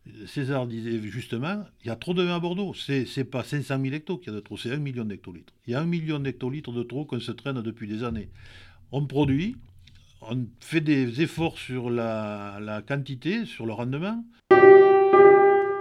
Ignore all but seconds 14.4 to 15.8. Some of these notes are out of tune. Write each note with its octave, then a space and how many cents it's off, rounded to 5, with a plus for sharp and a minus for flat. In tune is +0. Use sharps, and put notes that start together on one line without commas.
G4 -10
G4 +25